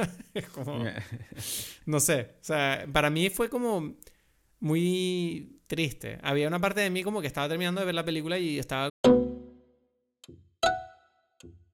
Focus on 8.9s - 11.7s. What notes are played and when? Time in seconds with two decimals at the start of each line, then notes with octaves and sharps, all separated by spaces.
9.05 D2 B3
10.63 E5 F#5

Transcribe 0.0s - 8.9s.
Es como... No sé, o sea, para mí fue como muy triste. Había una parte de mí como que estaba terminando de ver la película y estaba